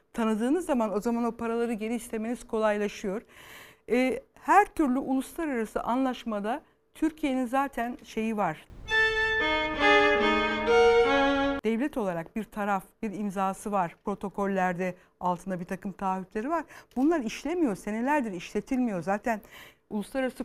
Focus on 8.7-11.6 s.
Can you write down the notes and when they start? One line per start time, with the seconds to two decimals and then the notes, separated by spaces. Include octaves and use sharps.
8.88 A4 A5
9.40 D#4
9.76 D4 G#4
10.18 A3 D#4
10.67 A#4 F#5
11.07 C#4